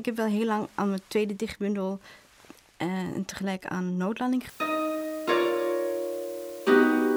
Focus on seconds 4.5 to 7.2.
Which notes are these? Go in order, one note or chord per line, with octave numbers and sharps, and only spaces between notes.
D#4 D#5
F4 A#4 C#5 D5
B3 D#4 F#4 G4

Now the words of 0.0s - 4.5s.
heb wel heel lang aan mijn tweede dichtbundel uh, en tegelijk aan noodlanding